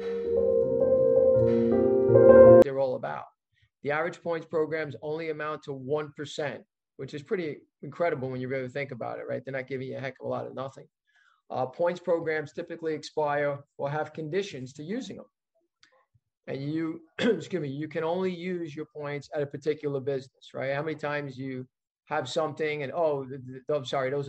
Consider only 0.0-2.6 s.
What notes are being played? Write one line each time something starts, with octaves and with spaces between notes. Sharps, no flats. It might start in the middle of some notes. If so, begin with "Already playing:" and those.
Already playing: G3 A#4
G3 A#4
C5
A#4
C3 A#4
C5
C3 A#4
C5
A#2 A#4
C4 G4
A#2 A#4
C5
A#4
C5
A#4
A#2 F4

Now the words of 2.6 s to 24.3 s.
they're all about. The average points programs only amount to 1%, which is pretty incredible when you really think about it, right? They're not giving you a heck of a lot of nothing. Uh, points programs typically expire or have conditions to using them. And you, excuse me, you can only use your points at a particular business, right? How many times you have something and, oh, I'm sorry, those